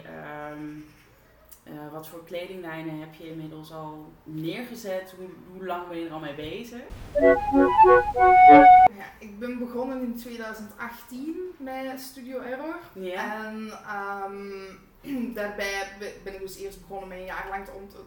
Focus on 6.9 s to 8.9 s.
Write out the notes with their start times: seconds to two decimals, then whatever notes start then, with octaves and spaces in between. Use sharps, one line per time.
7.14 D5
7.20 C#4 F#4 B4 E5
7.36 G#5
7.52 C#4 F#4 B4 G#5
7.66 B5
7.74 A5
7.83 F#4 B4 G#5
8.15 F#4 B4 F#5
8.47 D4 A4 C#5